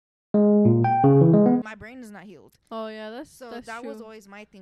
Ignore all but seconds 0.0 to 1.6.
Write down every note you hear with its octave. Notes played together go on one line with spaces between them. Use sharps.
G#3
A#2
G5
C#3
E3
G#3
B3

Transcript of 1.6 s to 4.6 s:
My brain is not healed. Oh yeah, that's So that's that was always my thing.